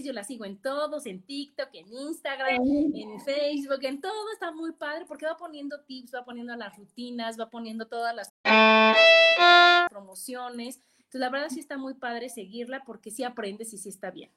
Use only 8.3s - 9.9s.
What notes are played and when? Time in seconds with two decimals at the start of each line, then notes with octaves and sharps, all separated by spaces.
8.45 A3
8.94 E5
9.38 F4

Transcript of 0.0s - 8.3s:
Yo las sigo en todos, en TikTok, en Instagram, en Facebook, en todo. Está muy padre porque va poniendo tips, va poniendo las rutinas, va poniendo todas las